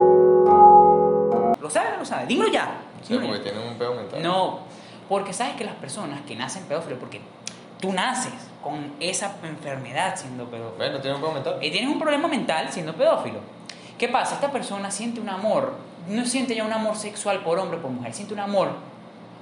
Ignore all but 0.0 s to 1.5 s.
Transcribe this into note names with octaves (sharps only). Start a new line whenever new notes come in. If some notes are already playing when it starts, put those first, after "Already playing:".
Already playing: F#2 E3 G#3 F#4
F#2 E3 G#3 G#4
A#2 F#3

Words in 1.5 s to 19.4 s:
¿Lo sabes o no lo sabes? Dímelo ya. Sí, Dímelo porque ya. tienen un pedo mental. No, porque sabes que las personas que nacen pedófilos, porque tú naces con esa enfermedad siendo pedófilo. Bueno, tienen un pedo mental. Y tienes un problema mental siendo pedófilo. ¿Qué pasa? Esta persona siente un amor, no siente ya un amor sexual por hombre o por mujer, siente un amor